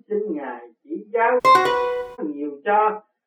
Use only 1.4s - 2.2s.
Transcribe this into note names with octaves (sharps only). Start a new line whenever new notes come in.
C5
F#4
B4